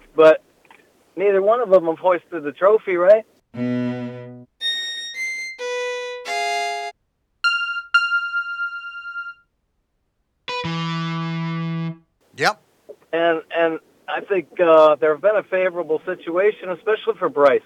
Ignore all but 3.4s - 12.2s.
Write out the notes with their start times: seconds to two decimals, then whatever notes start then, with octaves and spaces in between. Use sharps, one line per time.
3.55 B2 B3
4.62 A#6
5.15 C7
5.59 B4
6.26 G#4 F5
7.44 F6
7.94 F6
10.49 B4
10.65 E3